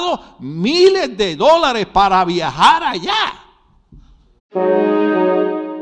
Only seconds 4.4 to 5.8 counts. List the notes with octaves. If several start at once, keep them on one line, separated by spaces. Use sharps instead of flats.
F#3 G#3 D#4 G#4
F#3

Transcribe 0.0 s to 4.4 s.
miles de dólares para viajar allá.